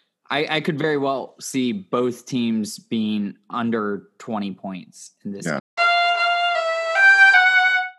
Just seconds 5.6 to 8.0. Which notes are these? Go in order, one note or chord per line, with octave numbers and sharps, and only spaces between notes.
F5
F5
E5
G5
F#5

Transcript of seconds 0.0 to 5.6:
I, I, could very well see both teams being under twenty points in this yeah.